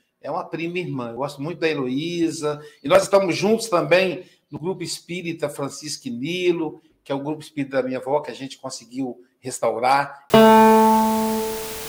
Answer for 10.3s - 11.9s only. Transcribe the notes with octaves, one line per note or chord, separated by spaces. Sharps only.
A3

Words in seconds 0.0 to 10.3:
É uma prima irmã. Eu gosto muito da Heloísa. E nós estamos juntos também no grupo espírita Francisco Nilo, que é o grupo espírita da minha avó, que a gente conseguiu restaurar.